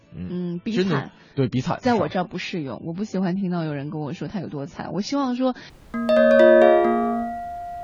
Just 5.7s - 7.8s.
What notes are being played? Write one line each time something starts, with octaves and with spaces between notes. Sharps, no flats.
A#3
D#5
A#3 C#5
C#5
F4 D#5
G#4 F5
A#3